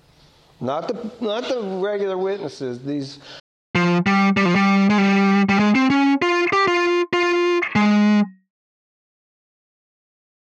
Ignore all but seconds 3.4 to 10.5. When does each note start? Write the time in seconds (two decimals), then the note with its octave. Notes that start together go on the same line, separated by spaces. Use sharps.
3.75 F3
4.06 G3
4.37 G3
4.45 F3
4.55 G3
4.90 G#3
4.98 G3
5.49 G3
5.59 G#3
5.75 C4
5.90 C#4
6.22 F4
6.53 G4
6.68 F4
7.13 F4
7.76 G#3